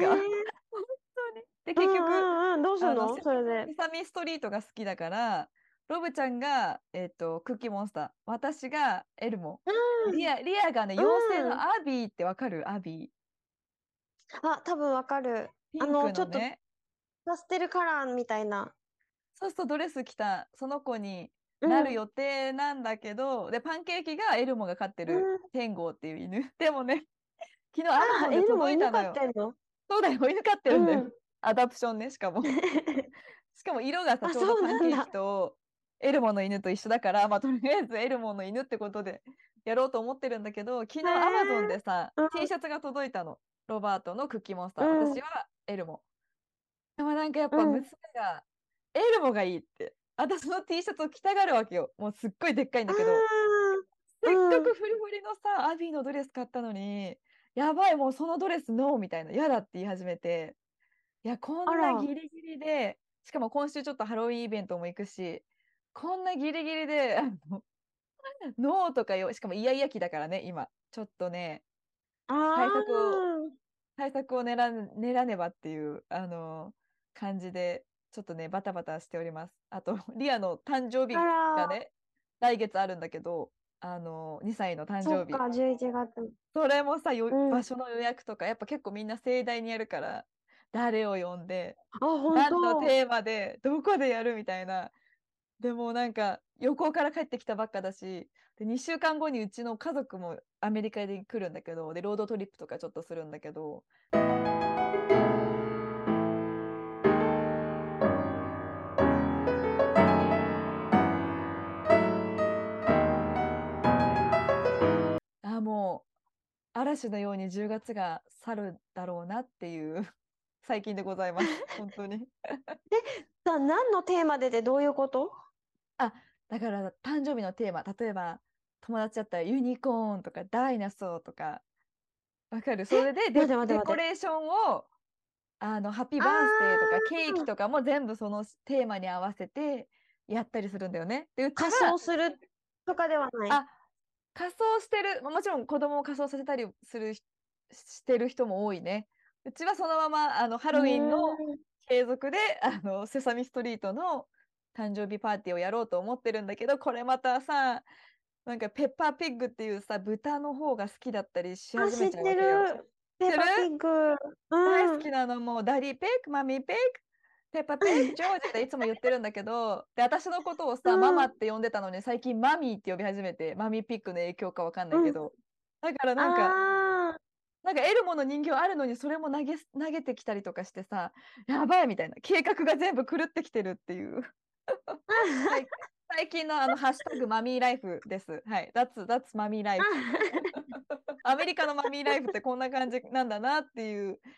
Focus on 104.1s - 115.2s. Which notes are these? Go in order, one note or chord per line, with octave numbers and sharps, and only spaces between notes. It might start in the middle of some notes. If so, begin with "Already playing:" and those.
A2 E3 B3 E4 D#5
F#5
G#5
G#5
F#5
G#4
C#2 B2 A3 E4 G#4
A2 E3 A3
D#2 D#3 G#3 D#4 G#4
A4
G#1 F#2 D#3 C#5
E1 E2 C#3 G#3 C#5
B4
A4
C#5
F#1 F#2 D#3 F#3 A3 E5
G#5
G#5
E5
G#1 F#2 E3 F#5
D#5
G#2 F#3 A3 E4 E5
D#5
D#5
E1 D#2 D#3 G#3 E5
F#5
F#1 E2 B2 G#5
G#5
G#5
E5
C#5
B4
G#2 E3 B3 D#4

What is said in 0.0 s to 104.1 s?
えー本当に。で、結うん局、うんうん、どうするあののそれで？セサミストリートが好きだから、ロブちゃんが、えっと、クッキーモンスター。私がエルモ。うんリア、リアがね、うん妖精のアビーってわかる？アビー。あ、多分わかる。ピンクあのちょっとのね。パステルカラーみたいな。そうするとドレス着たその子にうん なる予定なんだけど、で、パンケーキがエルモが飼ってるうん Tango っていう犬。でもね、昨日アマゾあ、ンで犬も届いたのよの？そうだよ、犬飼ってるんだよ。うん adoption ね、しかも。しかも色がさ、あちょうどパンケーキとエルモの犬と一緒だから、まあ、とりあえずエルモの犬ってことで やろうと思ってるんだけど、昨日アマゾンでさ、うん T シャツが届いたの。ロバートのクッキーモンスター。うん私はエルモ。でもなんかやっぱうん娘が、エルモがいいって。私の T シャツを着たがるわけよ。もうすっごいでっかいんだけど。せっかくフリフリのさ、アビーのドレス買ったのに、やばい、もうそのドレスノーみたいな、嫌だって言い始めて、いや、こんなギリギリで、しかも今週ちょっとハロウィンイベントも行くし、こんなギリギリで、あの、ノーとかよ、しかもイヤイヤ期だからね、今。ちょっとね、対あ策を、あ、対策を練ららねばっていう、あの感じで、ちょっとね、バタバタしております。あと、 リアの誕生あ日がら、ね、来月あるんだけど、あの2歳の誕生日。そっか、11月。それもさ、よ、うん。場所の予約とか、やっぱ結構みんな盛大にやるから、誰を呼んで、何の当。テーマで、どこでやるみたいな。でもなんか、旅行から帰ってきたばっかだし、で、2週間後にうちの家族もアメリカに来るんだけど、で、ロードトリップとかちょっとするんだけど、